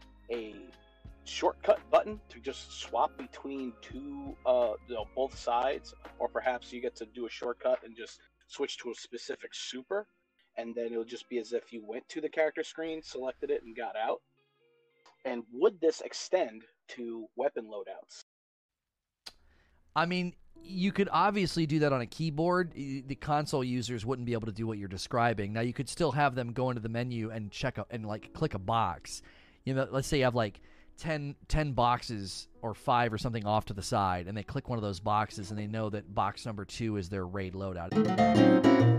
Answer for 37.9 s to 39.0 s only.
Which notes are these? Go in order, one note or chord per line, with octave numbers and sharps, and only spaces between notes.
D#3 A3
F3 F#3
D2 A3 D#5 F5
F#3 C4 C#4 D#4 F4
A#3 C4 C#4 E4 F#4 A#4
A#2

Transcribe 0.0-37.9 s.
a shortcut button to just swap between two, uh, you know, both sides, or perhaps you get to do a shortcut and just switch to a specific super, and then it'll just be as if you went to the character screen, selected it, and got out. And would this extend to weapon loadouts? I mean, you could obviously do that on a keyboard. The console users wouldn't be able to do what you're describing. Now, you could still have them go into the menu and check a, and like click a box. You know, let's say you have like 10, 10 boxes or five or something off to the side, and they click one of those boxes and they know that box number two is their raid loadout.